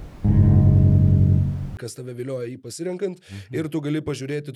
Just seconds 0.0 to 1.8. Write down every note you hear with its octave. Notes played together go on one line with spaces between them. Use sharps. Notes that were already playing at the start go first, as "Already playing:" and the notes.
F#1 G#2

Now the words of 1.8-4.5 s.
kas tave vilioja jį pasirenkant mhm. ir tu gali pažiūrėti